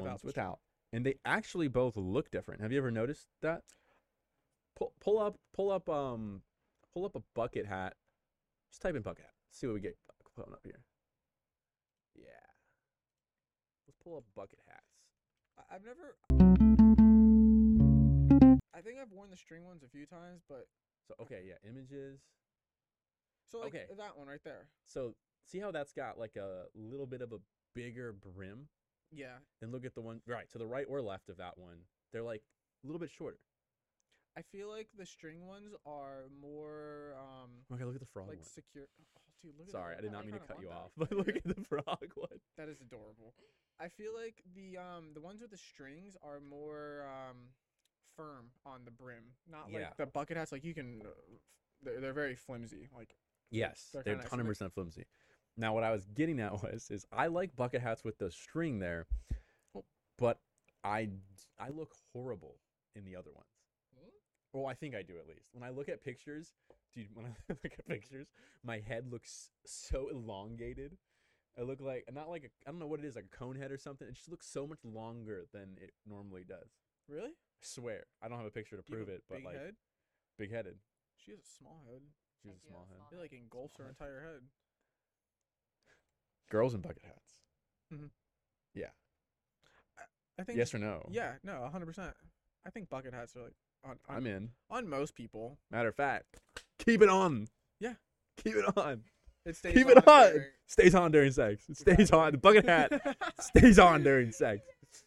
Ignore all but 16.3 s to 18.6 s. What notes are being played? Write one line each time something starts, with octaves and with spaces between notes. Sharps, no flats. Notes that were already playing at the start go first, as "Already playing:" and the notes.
Already playing: C2 C3
F#3
A3
A3
A3
C#2 C#3
C#4
C4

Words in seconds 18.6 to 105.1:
I think I've worn the string ones a few times, but So okay, yeah, images. so like Okay. that one right there. So see how that's got like a little bit of a bigger brim, Yeah. Then look at the one right to the right or left of that one. They're like a little bit shorter. I feel like the string ones are more um Okay, look at the frog like one. secure. Oh, dude, look at Sorry, that. I did not mean to cut you off, but look at the frog one. That is adorable. I feel like the um the ones with the strings are more um firm on the brim, not Yeah. like the bucket hats. Like you can, uh, they're they're very flimsy. Like Yes, They're they're kinda nice, hundred and percent flimsy. Now, what I was getting at was, is I like bucket hats with the string there, but I I look horrible in the other ones. Hmm? Well, I think I do at least. When I look at pictures, dude, when I look at pictures, my head looks so elongated. I look like not like a I don't know what it is, like a cone head or something. It just looks so much longer than it normally does. really, I swear. I don't have a picture to You have prove a it, but big like head. big headed. She has a small head. She's I a do have small head. It like engulfs her head. entire head. Girls in bucket hats. Mm-hmm. Yeah. I think. Yes or no? Yeah, no, hundred percent. I think bucket hats are like on on, I'm in. on most people. Matter of fact, keep it on. Yeah. Keep it on. It stays Keep it on. during- Stays on during sex. It stays Exactly. on. The bucket hat stays on during sex.